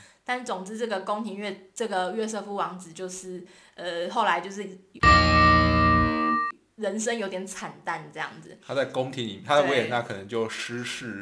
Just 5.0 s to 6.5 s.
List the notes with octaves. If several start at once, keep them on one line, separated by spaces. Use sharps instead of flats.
A#1 E2 A#3 D#4 D6 A#6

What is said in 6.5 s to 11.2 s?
人生有点惨淡这样子。他在宫廷里，他在维也纳可能就失势。